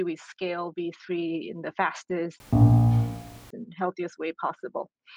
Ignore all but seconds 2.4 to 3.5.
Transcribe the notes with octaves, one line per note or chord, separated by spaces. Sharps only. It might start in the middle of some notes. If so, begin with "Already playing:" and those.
A#1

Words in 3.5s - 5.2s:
and healthiest way possible?